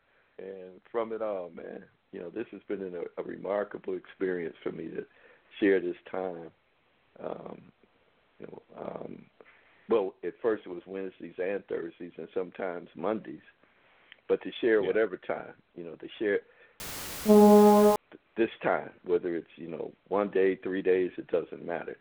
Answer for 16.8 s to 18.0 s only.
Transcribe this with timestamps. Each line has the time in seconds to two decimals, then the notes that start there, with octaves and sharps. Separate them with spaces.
17.27 G#3